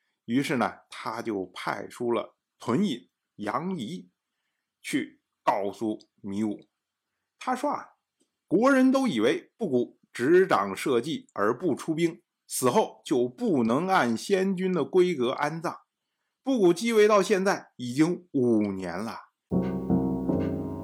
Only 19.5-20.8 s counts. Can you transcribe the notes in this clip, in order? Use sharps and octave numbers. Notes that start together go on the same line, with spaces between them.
C2 C3 F#3 C4
C2 C3 F#3 C4
F#2 D#3 G#3 C4